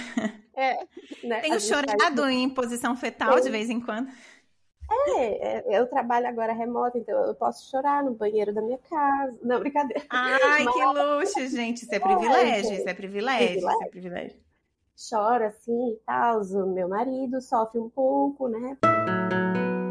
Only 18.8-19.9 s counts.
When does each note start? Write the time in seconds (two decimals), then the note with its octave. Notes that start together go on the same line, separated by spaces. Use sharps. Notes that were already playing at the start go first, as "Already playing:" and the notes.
18.83 A2 E5
19.07 F#3
19.31 F#3
19.55 B3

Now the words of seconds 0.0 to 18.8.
É, né, Tenho chorado em posição fetal de vez em quando. É, é, eu trabalho agora remoto, então eu posso chorar no banheiro da minha casa. Não, brincadeira. Ai, Mas... que luxo, gente. Isso é privilégio, isso é privilégio, isso é privilégio. Chora assim e tal. O meu marido sofre um pouco, né?